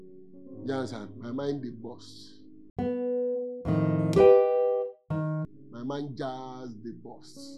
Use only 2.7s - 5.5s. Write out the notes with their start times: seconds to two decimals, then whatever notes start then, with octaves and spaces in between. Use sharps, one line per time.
2.79 B3
3.65 F2 A2 D#3
4.16 G4 B4 D#5 G5
5.10 D#3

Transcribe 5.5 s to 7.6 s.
My mind just they bust.